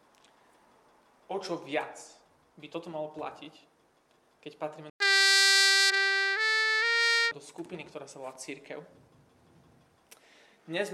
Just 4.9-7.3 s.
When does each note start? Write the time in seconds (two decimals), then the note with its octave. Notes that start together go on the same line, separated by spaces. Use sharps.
5.02 G4
5.92 G4
6.37 A4
6.82 A#4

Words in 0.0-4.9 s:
O čo viac by toto malo platiť, keď patríme